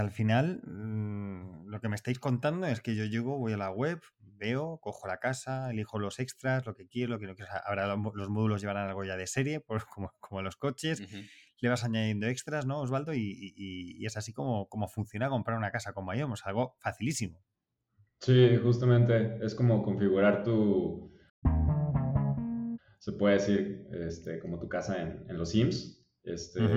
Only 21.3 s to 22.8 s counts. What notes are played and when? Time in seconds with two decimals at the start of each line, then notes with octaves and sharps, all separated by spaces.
21.45 D#2 A#3 C4
21.67 D3 E3
21.94 C3 E3 A#3
22.15 C#3 G#3
22.37 A#3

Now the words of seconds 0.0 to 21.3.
al final mm, lo que me estáis contando es que yo llego, voy a la web, veo, cojo la casa, elijo los extras, lo que quiero, lo que no quiero. ahora los, módulos llevarán algo ya de serie, como, como los coches. Le vas añadiendo extras, ¿no, Osvaldo? Y, es así como, como funciona comprar una casa con Mayom, algo facilísimo. Sí, justamente es como configurar tu,